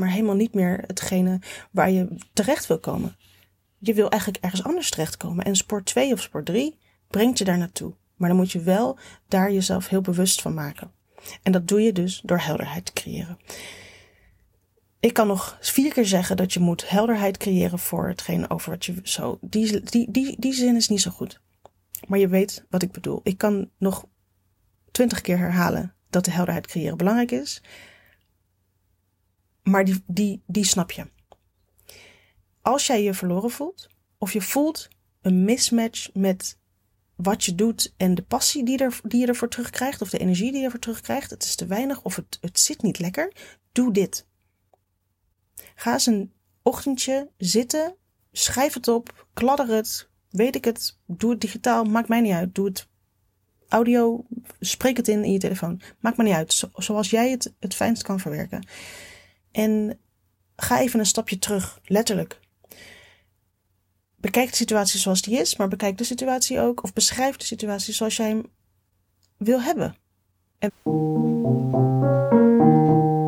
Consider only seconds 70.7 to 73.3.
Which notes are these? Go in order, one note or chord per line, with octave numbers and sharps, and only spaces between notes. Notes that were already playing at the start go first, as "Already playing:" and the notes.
D#3
A#3
C3
C3
C#4
A#3
D#3
D#3